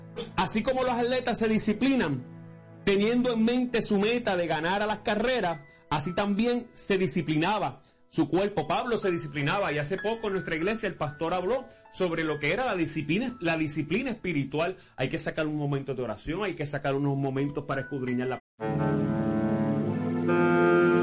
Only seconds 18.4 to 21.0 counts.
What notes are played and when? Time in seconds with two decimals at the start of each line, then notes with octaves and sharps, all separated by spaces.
18.60 E2 A2 D3 G#3
18.79 A2
18.98 A2
19.73 G#2 E3 B3 F4 A4
20.29 F2 F3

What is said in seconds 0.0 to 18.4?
así como los atletas se disciplinan, Teniendo en mente su meta de ganar a las carreras, así también se disciplinaba su cuerpo. Pablo se disciplinaba y hace poco en nuestra iglesia el pastor habló sobre lo que era la disciplina, la disciplina espiritual. Hay que sacar un momento de oración, hay que sacar unos momentos para escudriñar la